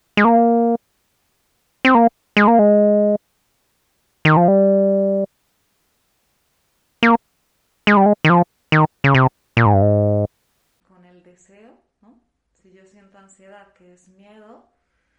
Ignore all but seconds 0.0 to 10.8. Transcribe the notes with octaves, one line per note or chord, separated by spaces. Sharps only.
G#3
A#3
C4
A#3
G#3
A#3
G#3
D#3
F3
G3
A#3
G#3
G3
G#3
D#3
F3
D#3
C#3
C3
A#2
G#2
G2
G#2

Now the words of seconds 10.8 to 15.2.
con el deseo. ¿no? Si yo siento ansiedad, que es miedo,